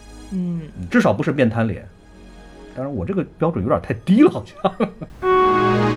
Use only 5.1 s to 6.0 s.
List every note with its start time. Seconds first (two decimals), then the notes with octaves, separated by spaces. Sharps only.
5.24 A#2 G#3 D#4 F#4 G#4